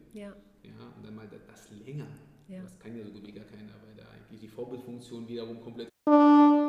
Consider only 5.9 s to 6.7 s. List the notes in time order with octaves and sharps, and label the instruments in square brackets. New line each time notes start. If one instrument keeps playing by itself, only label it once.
[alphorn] D4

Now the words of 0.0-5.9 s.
Ja. Ja, und dann mal das länger. Ja. Das kann ja so gut wie gar keiner, weil da eigentlich die Vorbildfunktion wiederum komplett